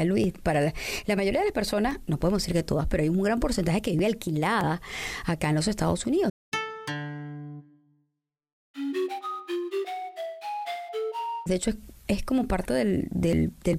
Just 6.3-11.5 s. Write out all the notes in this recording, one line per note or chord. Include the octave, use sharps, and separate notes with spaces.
A4
D3
C#4
F#4
G5
D#6
F4
G4
F#5
E5
G#5
F5
A4
A#5